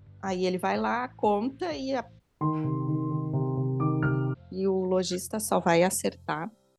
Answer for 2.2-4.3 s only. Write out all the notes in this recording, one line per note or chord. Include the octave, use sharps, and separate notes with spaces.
D#3 C6
C3
D#3
D#3
C3
C3
D#3 D6
C3 F6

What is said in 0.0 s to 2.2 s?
aí ele vai lá, conta e, a,